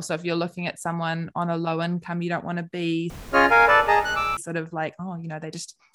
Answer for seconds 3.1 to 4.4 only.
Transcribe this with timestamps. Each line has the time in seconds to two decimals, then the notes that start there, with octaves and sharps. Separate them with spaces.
3.34 C#4 F4 G#4 C#5 D#5 F6
3.50 A#4 F5 G#5
3.68 A4 B4 D5 A5
3.88 G#4 D#5 A5 A#5
4.05 F#6
4.16 D6 E6